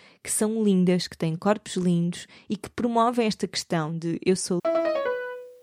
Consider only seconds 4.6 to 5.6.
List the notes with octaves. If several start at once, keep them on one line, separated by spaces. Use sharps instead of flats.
E4
E4
D#5
C#5
B4